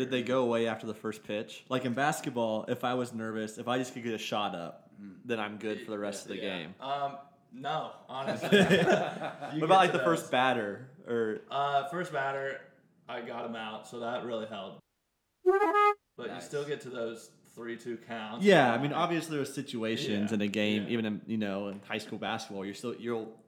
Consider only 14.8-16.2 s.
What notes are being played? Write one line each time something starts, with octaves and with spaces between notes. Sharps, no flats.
F#4
G4
G#4
E4
G#4